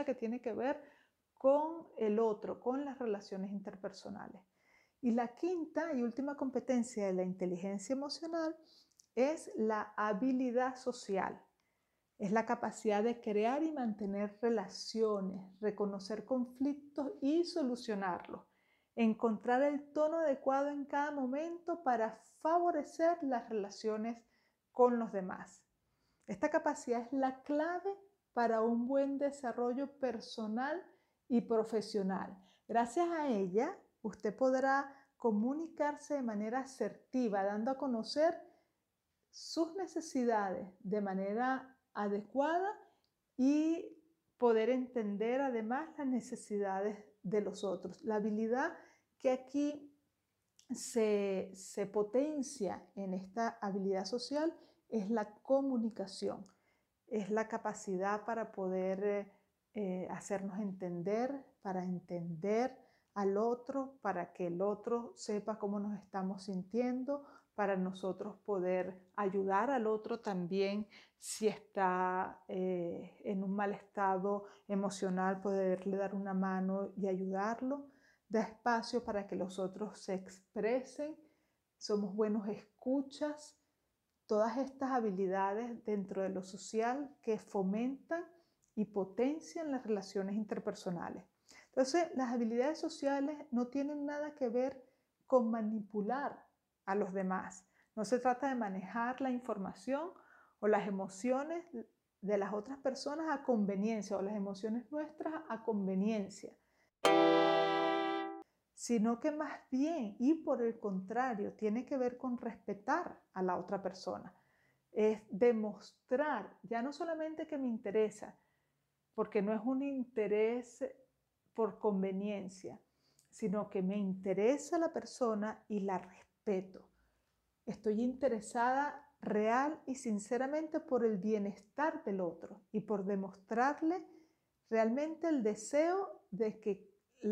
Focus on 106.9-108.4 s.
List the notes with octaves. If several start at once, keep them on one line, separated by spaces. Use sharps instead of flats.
E3 G3 E4 G4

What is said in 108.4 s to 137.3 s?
sino que más bien y por el contrario tiene que ver con respetar a la otra persona. Es demostrar ya no solamente que me interesa, porque no es un interés por conveniencia, sino que me interesa la persona y la respeto. Estoy interesada real y sinceramente por el bienestar del otro y por demostrarle realmente el deseo de que